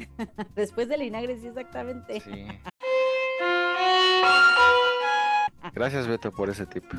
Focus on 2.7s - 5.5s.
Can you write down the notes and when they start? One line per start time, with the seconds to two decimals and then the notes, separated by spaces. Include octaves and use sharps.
2.83 C5
3.41 F4
3.76 F#4
4.25 F6
4.59 B4
5.02 G#5